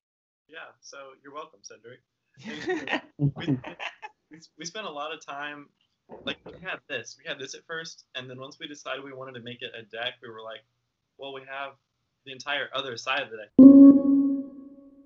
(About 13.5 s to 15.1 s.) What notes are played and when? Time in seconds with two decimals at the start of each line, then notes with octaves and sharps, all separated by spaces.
13.59 C4
13.63 C#4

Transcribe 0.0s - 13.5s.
Yeah, so you're welcome, Cedric. we, we spent a lot of time like we had this, we had this at first, and then once we decided we wanted to make it a deck, we were like, well, we have the entire other side of the deck.